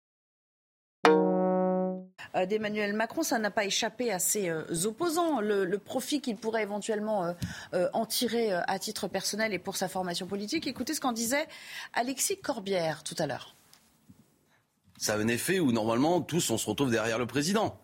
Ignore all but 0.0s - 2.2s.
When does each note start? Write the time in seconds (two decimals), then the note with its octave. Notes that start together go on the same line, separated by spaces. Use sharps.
1.05 D#3 F#3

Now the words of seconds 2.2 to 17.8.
d'Emmanuel Emmanuel Macron, ça n'a pas échappé à ses euh, opposants. Le, profit qu'il pourrait éventuellement euh, euh, en tirer à titre personnel et pour sa formation politique. Écoutez ce qu'en disait Alexis Corbière tout à l'heure. Ça a un effet où normalement tous on se retrouve derrière le président.